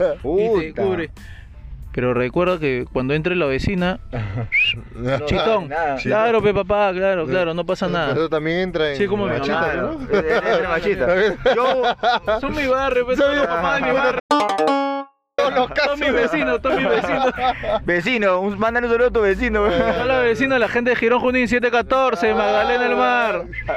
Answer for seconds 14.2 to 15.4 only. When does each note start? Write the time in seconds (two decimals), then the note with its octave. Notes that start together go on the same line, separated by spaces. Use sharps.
14.31 D4
14.40 G#3
14.49 G3
14.58 D#3
14.67 C#4